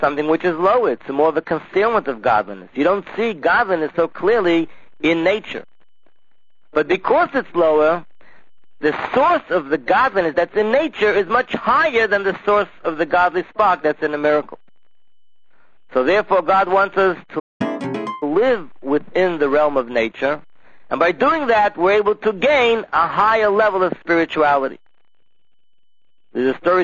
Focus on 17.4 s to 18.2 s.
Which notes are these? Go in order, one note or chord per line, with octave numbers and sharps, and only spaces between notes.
G#3 A#3 C4 D4 E4
C3 F3 C#4
C#3 G#3 A3 E4 G#4
C6